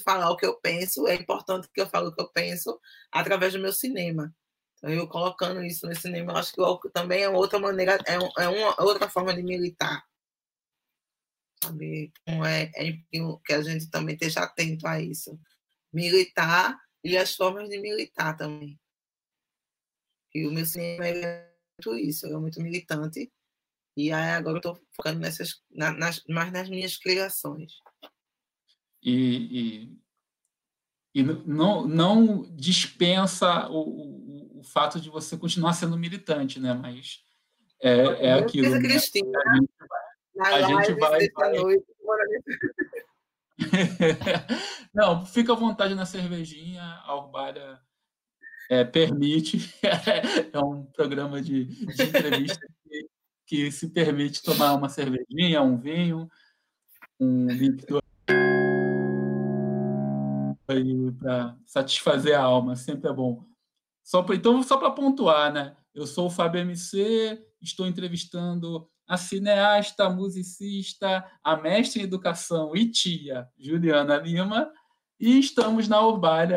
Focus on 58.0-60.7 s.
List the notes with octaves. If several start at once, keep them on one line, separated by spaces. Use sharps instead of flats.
C#2 F#4 G#6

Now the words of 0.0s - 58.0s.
falar o que eu penso. É importante que eu fale o que eu penso através do meu cinema. Então, eu colocando isso no cinema, eu acho que também é outra maneira, é, é uma outra forma de militar sabe? Então, é, é que a gente também esteja atento a isso. Militar e as formas de militar também. E o meu cinema é muito isso, é muito militante. E aí agora eu estou focando nessas, na, nas, mais nas minhas criações. E, e, e não, não dispensa o, o, o, fato de você continuar sendo militante, né? Mas é, é aquilo. Né? Cristina, na a gente vai. vai... Noite, Não, fica à vontade na cervejinha, a Urbária é, permite. é um programa de, de entrevista que, se permite tomar uma cervejinha, um vinho, um líquido